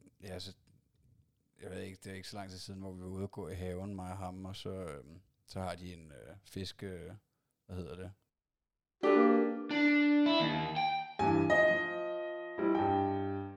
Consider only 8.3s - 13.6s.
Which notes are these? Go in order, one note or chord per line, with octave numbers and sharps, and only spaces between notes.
D4 F#4 G4 A4 B4
A#3
D4
E4
D#2
G5
G2 E3 G#5
F3 D#5
F3
F3 G3 E4
G2 G5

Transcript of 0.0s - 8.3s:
ja, så, jeg ved ikke, det er ikke så lang tid siden, hvor vi var ude og gå i haven, mig og ham, og så, øhm, så har de en øh, fiske, hvad hedder det,